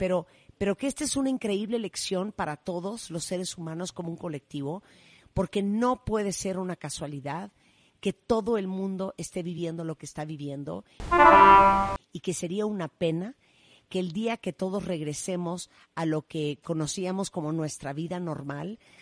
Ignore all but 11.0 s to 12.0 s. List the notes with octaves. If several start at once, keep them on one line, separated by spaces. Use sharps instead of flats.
F4
D4
E4
G3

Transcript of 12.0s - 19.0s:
y que sería una pena que el día que todos regresemos a lo que conocíamos como nuestra vida normal,